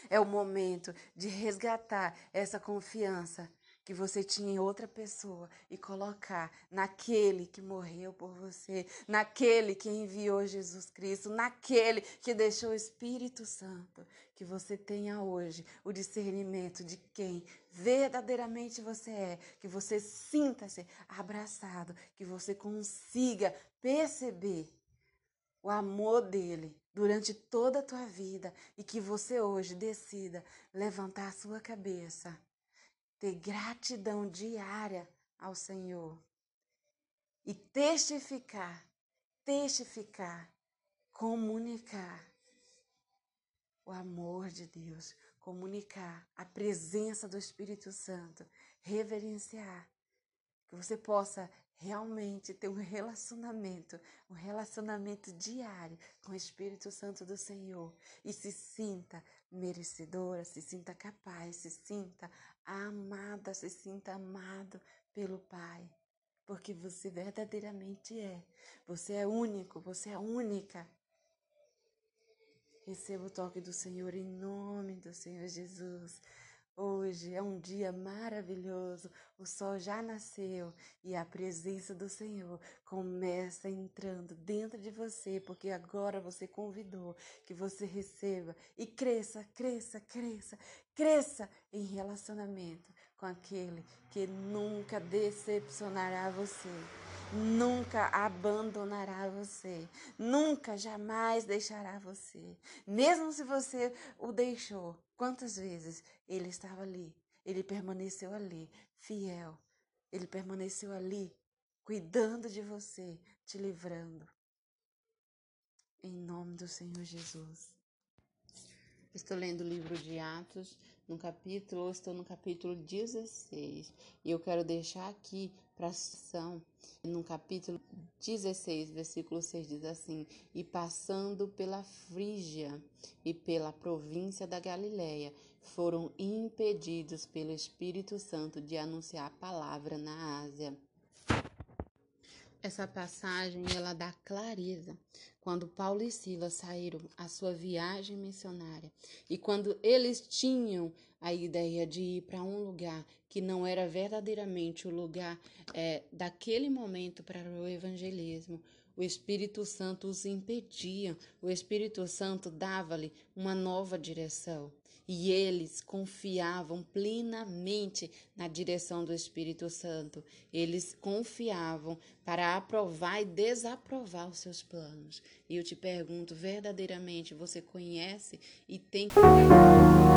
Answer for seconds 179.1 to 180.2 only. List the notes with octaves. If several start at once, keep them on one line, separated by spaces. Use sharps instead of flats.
G#4
D#2 F#4
D#3 F#3 F4
D#2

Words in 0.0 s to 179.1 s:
É o momento de resgatar essa confiança que você tinha em outra pessoa e colocar naquele que morreu por você, naquele que enviou Jesus Cristo, naquele que deixou o Espírito Santo, que você tenha hoje o discernimento de quem verdadeiramente você é, que você sinta-se abraçado, que você consiga perceber o amor dele durante toda a tua vida e que você hoje decida levantar a sua cabeça, ter gratidão diária ao Senhor e testificar, testificar, comunicar o amor de Deus, comunicar a presença do Espírito Santo, reverenciar, que você possa realmente ter um relacionamento, um relacionamento diário com o Espírito Santo do Senhor e se sinta merecedora, se sinta capaz, se sinta amada, se sinta amado pelo Pai, porque você verdadeiramente é. Você é único, você é única. Receba o toque do Senhor em nome do Senhor Jesus. Hoje é um dia maravilhoso, o sol já nasceu e a presença do Senhor começa entrando dentro de você, porque agora você convidou que você receba e cresça, cresça, cresça, cresça em relacionamento com aquele que nunca decepcionará você, nunca abandonará você, nunca jamais deixará você, mesmo se você o deixou Quantas vezes ele estava ali, ele permaneceu ali, fiel, ele permaneceu ali, cuidando de você, te livrando. Em nome do Senhor Jesus. Estou lendo o livro de Atos, no capítulo, estou no capítulo 16, e eu quero deixar aqui para a sessão, no capítulo 16, versículo 6 diz assim: "E passando pela Frígia e pela província da Galiléia, foram impedidos pelo Espírito Santo de anunciar a palavra na Ásia." Essa passagem ela dá clareza quando Paulo e Silas saíram à sua viagem missionária e quando eles tinham a ideia de ir para um lugar que não era verdadeiramente o lugar é, daquele momento para o evangelismo, o Espírito Santo os impedia, o Espírito Santo dava-lhe uma nova direção. E eles confiavam plenamente na direção do Espírito Santo. Eles confiavam para aprovar e desaprovar os seus planos. E eu te pergunto, verdadeiramente você conhece e tem